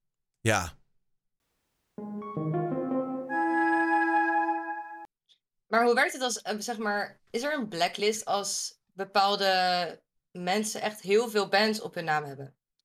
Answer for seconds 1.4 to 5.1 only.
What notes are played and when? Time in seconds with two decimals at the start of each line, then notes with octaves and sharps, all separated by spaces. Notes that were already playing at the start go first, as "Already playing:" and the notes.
1.98 G#3
2.22 C#6
2.37 D#3
2.54 F4
2.72 C4
2.91 C4
3.29 E4 G#5 G#6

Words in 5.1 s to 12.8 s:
Maar hoe werkt het als, zeg maar, is er een blacklist als bepaalde mensen echt heel veel bands op hun naam hebben?